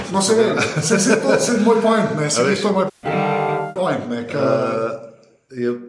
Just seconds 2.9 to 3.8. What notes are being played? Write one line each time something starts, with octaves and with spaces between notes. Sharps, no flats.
D3 D#3 G3 G4 A4 F5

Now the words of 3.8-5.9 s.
point. Ne, ka, Je,